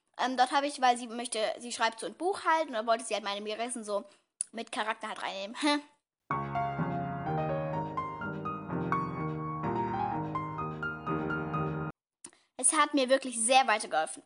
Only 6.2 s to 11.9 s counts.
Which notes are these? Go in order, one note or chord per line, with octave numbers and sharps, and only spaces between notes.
C#2 C#3 C#6
F5
G1 F2 C#3
D#2 D#3 G5
D#5
C#5
G#1 G#2 D#3 A#5
C6
G#1 G2 D#3 F6
D#6
G1 F2 C3 D#3
C#6
D#2 D#3
C2 A#2 A#5
A#5
A#5
G5
G#5
G#1 G#2 D#3 A#5
C6
D#2 D#3 D#6
F6
F1 D#2 D#3 D#6
F6
F1 D#2 D#3 D#6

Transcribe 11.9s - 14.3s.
Es hat mir wirklich sehr weitergeholfen.